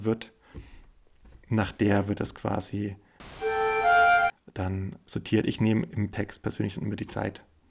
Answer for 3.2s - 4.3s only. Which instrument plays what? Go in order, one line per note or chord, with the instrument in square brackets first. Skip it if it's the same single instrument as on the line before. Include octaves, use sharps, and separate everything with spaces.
[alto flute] A4 [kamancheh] G5
[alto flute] F5